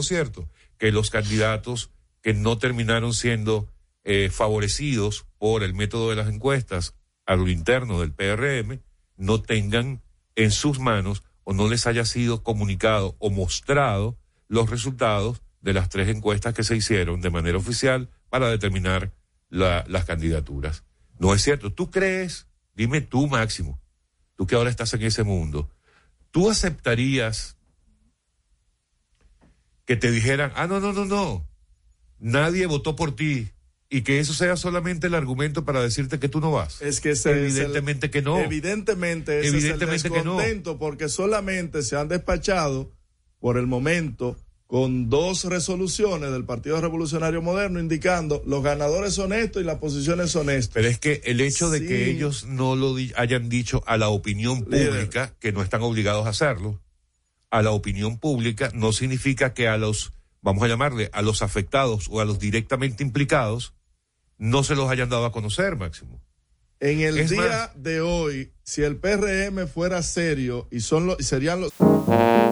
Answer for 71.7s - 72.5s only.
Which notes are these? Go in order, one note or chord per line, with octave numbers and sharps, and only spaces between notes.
F#2 D#3 G#3
G#1 A#2
G#3